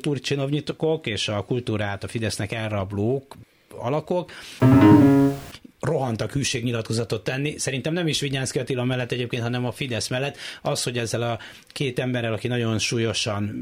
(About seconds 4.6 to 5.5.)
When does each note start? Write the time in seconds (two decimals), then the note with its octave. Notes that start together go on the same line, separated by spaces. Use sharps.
4.62 C3
4.71 F#2
4.81 G#2
4.91 D3
5.01 C#3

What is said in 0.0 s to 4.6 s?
kultúrcsinovnyitok és a kultúrát a Fidesznek elrablók, alakok,